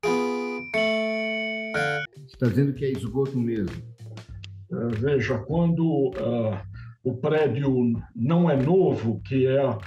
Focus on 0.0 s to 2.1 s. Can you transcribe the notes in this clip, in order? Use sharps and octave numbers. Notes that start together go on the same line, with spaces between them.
B3 F4 G#4 D7
A3 C#7 F#7
D3 F5 F6 F#6 D7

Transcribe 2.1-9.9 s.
Você está dizendo que é esgoto mesmo? É, veja, quando uh, o prédio não é novo, que é